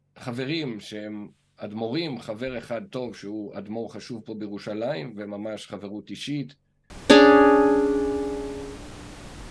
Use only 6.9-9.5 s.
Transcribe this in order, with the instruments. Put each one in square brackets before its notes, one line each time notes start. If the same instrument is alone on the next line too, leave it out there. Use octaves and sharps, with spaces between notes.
[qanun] C#4 D4 G#4